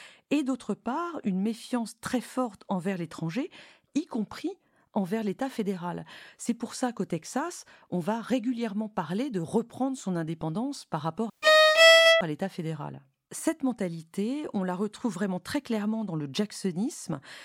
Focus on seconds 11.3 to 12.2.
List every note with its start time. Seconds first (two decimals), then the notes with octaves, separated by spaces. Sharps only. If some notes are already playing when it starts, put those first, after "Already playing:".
11.44 D#5
11.77 E5